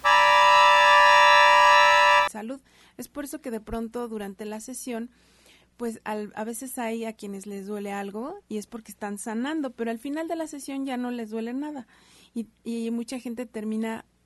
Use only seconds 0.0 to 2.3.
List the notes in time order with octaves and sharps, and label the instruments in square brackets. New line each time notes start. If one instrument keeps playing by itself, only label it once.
[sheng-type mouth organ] D5 G#5 A#5 B5 D6 E6